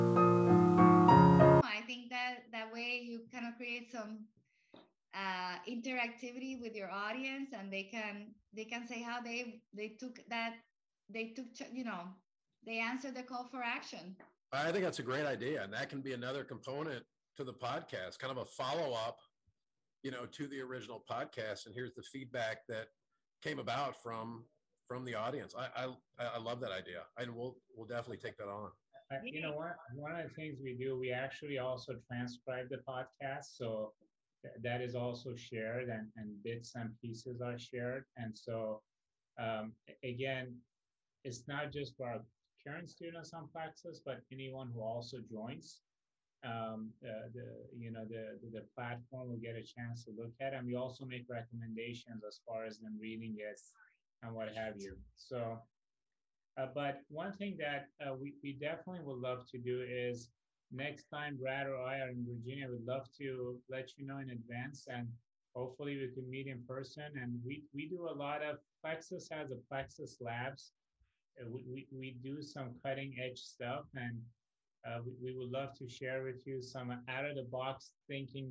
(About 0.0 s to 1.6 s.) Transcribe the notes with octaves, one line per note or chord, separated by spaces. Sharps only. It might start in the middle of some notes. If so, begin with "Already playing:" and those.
Already playing: A#2 F3
A#2 F3 D#6
G#2 F3
G#2 F3 C#6
F2 C#3 F3 A#5
C#3 F3 D#5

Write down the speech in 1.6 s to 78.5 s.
I think that that way you kind of create some uh, interactivity with your audience, and they can they can say how they they took that they took you know they answered the call for action. I think that's a great idea, and that can be another component to the podcast, kind of a follow up, you know, to the original podcast. And here's the feedback that came about from from the audience. I I, I love that idea, and we'll we'll definitely take that on you know what? One of the things we do, we actually also transcribe the podcast. So th- that is also shared and, and bits and pieces are shared. And so um, again, it's not just for our current students on Plexuss, but anyone who also joins. Um, uh, the you know the, the, the platform will get a chance to look at, and we also make recommendations as far as them reading it and what have you. So uh, but one thing that uh, we, we definitely would love to do is next time Brad or I are in Virginia, we'd love to let you know in advance and hopefully we can meet in person. And we, we do a lot of, Plexuss has a Plexuss Labs. Uh, we, we, we do some cutting edge stuff and uh, we, we would love to share with you some out of the box thinking